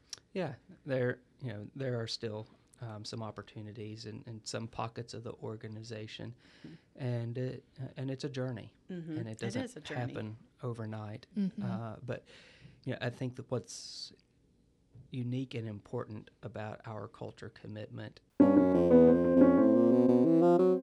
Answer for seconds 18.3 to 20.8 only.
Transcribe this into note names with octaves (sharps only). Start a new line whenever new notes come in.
G2 C#4
F#2 C#4
F2 C4
E2 B3
F2 C4
C4
F2
C#4
A2 C4
A#2
B2
B2
E3
F3
F#3